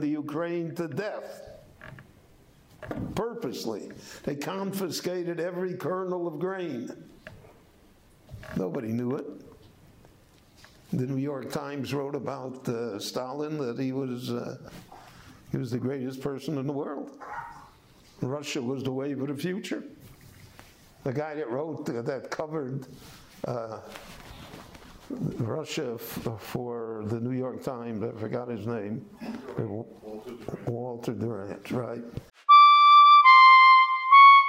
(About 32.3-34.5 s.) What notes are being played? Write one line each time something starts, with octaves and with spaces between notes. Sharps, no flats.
D6
C6
C#6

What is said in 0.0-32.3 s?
the Ukraine to death. Purposely. They confiscated every kernel of grain. Nobody knew it. The New York Times wrote about uh, Stalin that he was uh, he was the greatest person in the world. Russia was the wave of the future. The guy that wrote that covered uh, Uh, Russia f- for the New York Times, I forgot his name. Walter Durant, right?